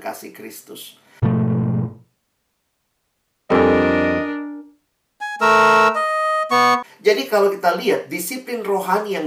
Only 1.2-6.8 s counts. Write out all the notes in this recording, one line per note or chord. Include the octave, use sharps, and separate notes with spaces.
G#2 B2 F3 A3
F2 G3 D4 A4 A#4 D#5 G#5
G#5
A3 A#4 E6
D#5
B3 C#6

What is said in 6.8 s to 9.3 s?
Jadi kalau kita lihat disiplin rohani yang